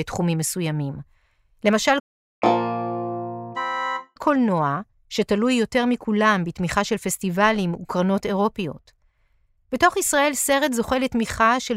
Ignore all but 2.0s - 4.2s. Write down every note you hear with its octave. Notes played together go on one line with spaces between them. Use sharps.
A#2 F3 A#3
C4 B5